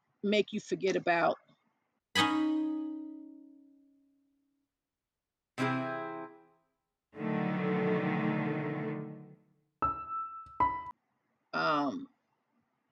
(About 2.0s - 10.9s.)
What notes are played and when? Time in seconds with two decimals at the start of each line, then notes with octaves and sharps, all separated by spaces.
2.15 C#4 D#4 D#5 G#5 B5
5.58 C3 E3 C4 E4 G#4
7.15 B2 D3 D#3 F3 F#3 A3
9.82 E6
10.60 B5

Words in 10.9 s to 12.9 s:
um